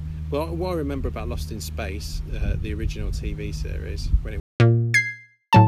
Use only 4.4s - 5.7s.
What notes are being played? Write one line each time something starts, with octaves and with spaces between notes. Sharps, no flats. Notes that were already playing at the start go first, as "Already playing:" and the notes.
A#2
G#6 C7
A2 F#3 A5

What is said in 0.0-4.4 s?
Well, what I remember about Lost in Space, uh, the original TV series, when it